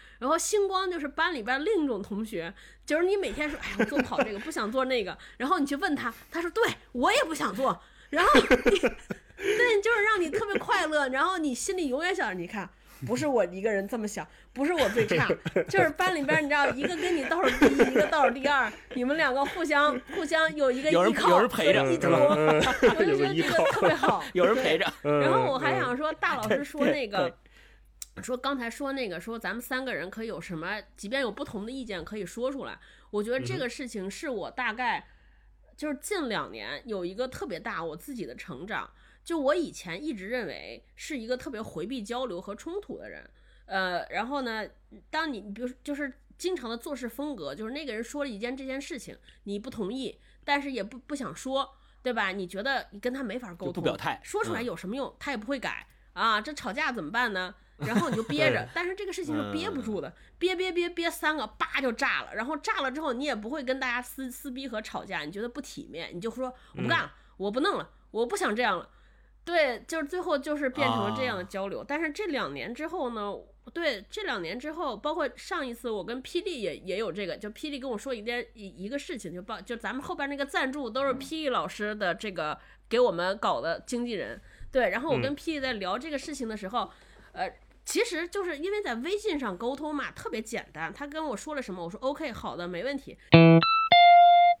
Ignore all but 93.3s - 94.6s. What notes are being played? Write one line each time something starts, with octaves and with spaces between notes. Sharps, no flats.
E3
E6
F5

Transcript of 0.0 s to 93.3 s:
然后星光就是班里边另一种同学，就是你每天说，哎呀，我做不好这个，不想做那个， 然后你去问他，他说，对我也不想做，然后你。对，就是让你特别快乐，然后你心里永远想着，你看，不是我一个人这么想， 不是我最差，就是班里边你知道，一个跟你倒数第一，一个倒数第二，你们两个互相 互相有一个有人依靠，有人陪着我就觉得这个特别好。有人陪着，然后我还想说，大老师说那个，说刚才说那个，说咱们三个人可以有什么，即便有不同的意见，可以说出来。我觉得这个事情是我大概就是近两年有一个特别大我自己的成长。就我以前一直认为是一个特别回避交流和冲突的人，呃，然后呢，当你比如就是经常的做事风格，就是那个人说了一件这件事情，你不同意，但是也不不想说，对吧？你觉得你跟他没法沟通，不表态说出来嗯有什么用？他也不会改啊，这吵架怎么办呢？然后你就憋着，但是这个事情是憋不住的，憋憋憋憋三个，叭就炸了。然后炸了之后，你也不会跟大家撕撕逼和吵架，你觉得不体面，你就说我不干了，我不弄了，我不想这样了。对，就是最后就是变成了这样的交流。但是这两年之后呢，对，这两年之后，包括上一次我跟霹雳也也有这个，就霹雳跟我说一件一一个事情，就报就咱们后边那个赞助都是霹雳老师的这个给我们搞的经纪人。对，然后我跟霹雳在聊这个事情的时候，呃。其实就是因为在微信上沟通嘛，特别简单。他跟我说了什么，我说 OK，好的，没问题。